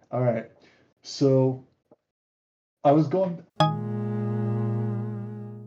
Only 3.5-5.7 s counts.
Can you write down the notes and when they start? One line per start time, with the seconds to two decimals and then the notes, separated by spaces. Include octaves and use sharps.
3.60 A#2 D#3 G#3 G#5 D#6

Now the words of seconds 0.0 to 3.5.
All right. So I was going.